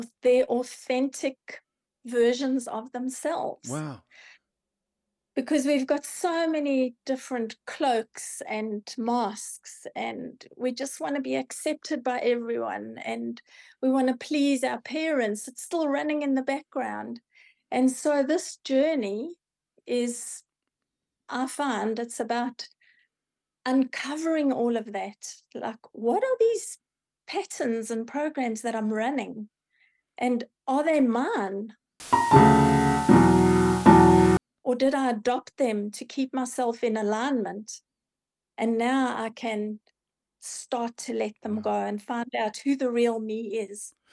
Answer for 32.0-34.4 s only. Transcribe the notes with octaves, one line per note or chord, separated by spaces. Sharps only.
A#5
D2 C#3 F3 A5
E2 B2 F#3
E2 B2 F#3 A5